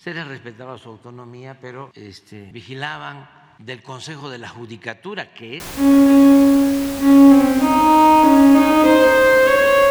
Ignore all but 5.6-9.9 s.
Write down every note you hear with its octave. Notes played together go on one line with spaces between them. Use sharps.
C#4
C#4
C#4
C4
D#4
C#4
D#4
C5
C#5